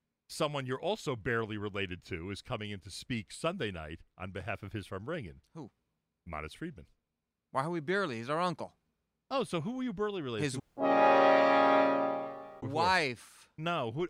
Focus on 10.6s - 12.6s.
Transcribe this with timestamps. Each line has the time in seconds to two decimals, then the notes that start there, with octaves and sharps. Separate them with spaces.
10.79 A#2 C#3 G3 C#4 D#5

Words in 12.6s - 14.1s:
before? wife. No, who?